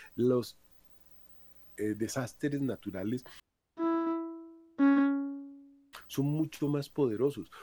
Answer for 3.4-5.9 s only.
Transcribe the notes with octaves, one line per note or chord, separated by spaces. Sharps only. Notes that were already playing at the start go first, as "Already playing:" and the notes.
E4
C#4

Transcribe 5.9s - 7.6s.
son mucho más poderosos.